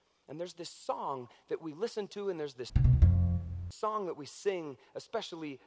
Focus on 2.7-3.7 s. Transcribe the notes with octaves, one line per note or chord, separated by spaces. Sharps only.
C#3
B2
E2
F2